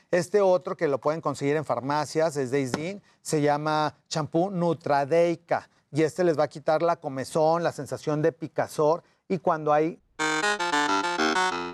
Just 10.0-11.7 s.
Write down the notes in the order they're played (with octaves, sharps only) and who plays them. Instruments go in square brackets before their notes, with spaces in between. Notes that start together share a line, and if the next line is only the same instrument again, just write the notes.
[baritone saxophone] D#3
G#3
F3
D3
G2
F3
D#2
F#3
F2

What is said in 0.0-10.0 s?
Este otro que lo pueden conseguir en farmacias es de Isdin, se llama champú Nutradeica y este les va a quitar la comezón, la sensación de picazor y cuando hay